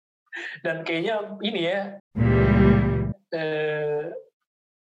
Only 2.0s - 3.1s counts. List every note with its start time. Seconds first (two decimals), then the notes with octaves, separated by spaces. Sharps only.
2.16 C#2 A#2 E3 G3